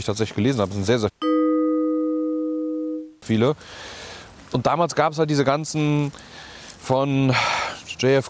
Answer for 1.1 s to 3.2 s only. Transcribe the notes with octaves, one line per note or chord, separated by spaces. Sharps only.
D#4 B4